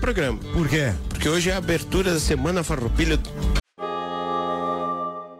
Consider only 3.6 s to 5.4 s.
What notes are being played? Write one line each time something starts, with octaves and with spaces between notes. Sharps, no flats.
F2 G#4 D#5 D6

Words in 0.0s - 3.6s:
programa. Por quê? Porque hoje é a abertura da Semana Farroupilha.